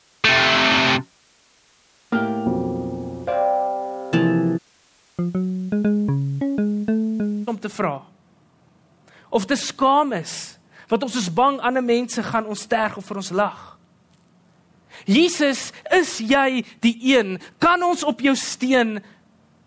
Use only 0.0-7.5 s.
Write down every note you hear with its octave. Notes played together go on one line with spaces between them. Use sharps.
C3 A3
A2 A#3 G4 F6
B1 F2
C3 G3 C5 D5 F5
C3 E3 F3 A#3 G#4 A5
F3
F#3
G#3
G#3
C#3
C#4
G#3
A3
G#3